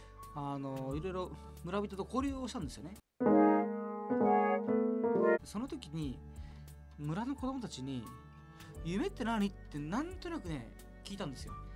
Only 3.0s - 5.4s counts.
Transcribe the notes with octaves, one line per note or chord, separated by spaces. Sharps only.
B3
G#3 A#3 D#4 G#4 C#5 F5
B3
G#3 A#3 G#4 C#5 F#5
A3 B3
A#3
G3 A3 F4 A#4 D#5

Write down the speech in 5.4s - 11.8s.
その時に村の子供たちに「夢って何?」ってなんとなくね聞いたんですよ。